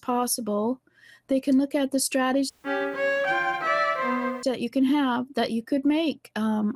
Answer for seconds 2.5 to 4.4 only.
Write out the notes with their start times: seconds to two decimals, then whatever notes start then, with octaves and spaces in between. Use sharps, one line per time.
2.65 C#4 G4
2.94 C#5
3.27 F4 G5
3.62 D5 E5
3.98 B3 C5